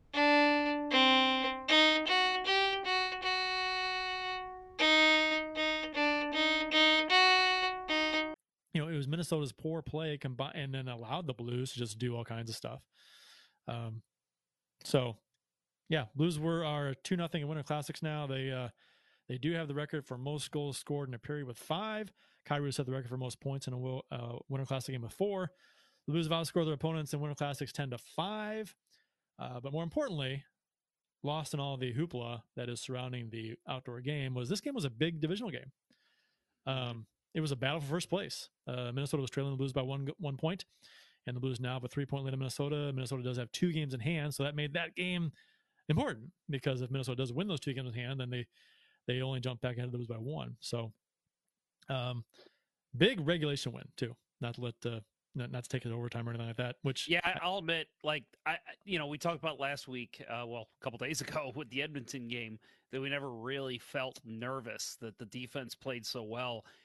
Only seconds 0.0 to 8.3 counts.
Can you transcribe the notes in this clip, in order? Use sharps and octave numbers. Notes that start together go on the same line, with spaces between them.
D4
C4
D#4
F#4
G4
F#4
F#4
D#4
D#4
D4
D#4
D#4
F#4
D#4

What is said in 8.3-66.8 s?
you know it was Minnesota's poor play combined and then allowed the Blues to just do all kinds of stuff. Um, so yeah, Blues were are two nothing in Winter Classics now. They uh they do have the record for most goals scored in a period with five. Kairos had the record for most points in a uh, Winter Classic game with four. The Blues have outscored their opponents in Winter Classics 10 to 5. Uh, but more importantly, lost in all the hoopla that is surrounding the outdoor game was this game was a big divisional game. Um, it was a battle for first place. Uh, Minnesota was trailing the Blues by one one point, and the Blues now have a three point lead in Minnesota. Minnesota does have two games in hand, so that made that game important because if Minnesota does win those two games in hand, then they they only jump back ahead of Blues by one. So, um, big regulation win too. Not to let uh, not, not to take it overtime or anything like that. Which Yeah, I'll admit, like I, I- you know, we talked about last week, uh, well, a couple days ago with the Edmonton game, that we never really felt nervous that the defense played so well,